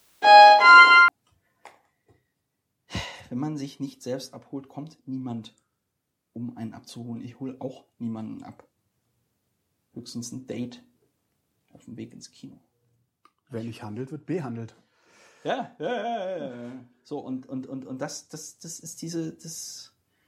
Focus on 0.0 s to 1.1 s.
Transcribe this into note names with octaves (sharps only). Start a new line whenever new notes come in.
D#5 G#5
C6 F6